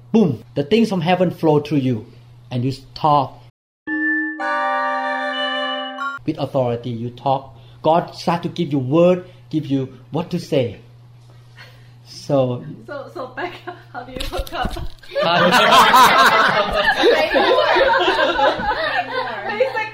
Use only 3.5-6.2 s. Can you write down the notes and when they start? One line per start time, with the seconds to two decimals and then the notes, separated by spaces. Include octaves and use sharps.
3.87 D#4 A6
4.40 C4 D5 G5 A#5 F#6 G#6
5.33 F#7
5.98 C#6 F6